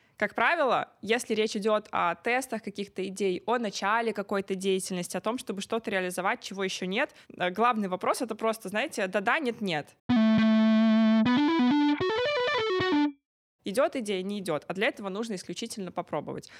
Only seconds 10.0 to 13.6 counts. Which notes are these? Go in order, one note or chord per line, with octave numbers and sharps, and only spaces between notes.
B3
A3
A3
B3
D4
E4
B3
D4
F#4
A4
B4
D5
B4
D5
B4
A4
F#4
F#4
D4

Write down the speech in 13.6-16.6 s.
Идет идея, не идет. А для этого нужно исключительно попробовать.